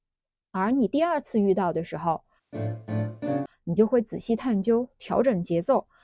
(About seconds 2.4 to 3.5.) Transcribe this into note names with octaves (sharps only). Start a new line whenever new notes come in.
A2 F3 A3 D4
A2 F3 A3 D4
C#3 F#3 B3 D4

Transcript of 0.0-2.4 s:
而你第二次遇到的时候，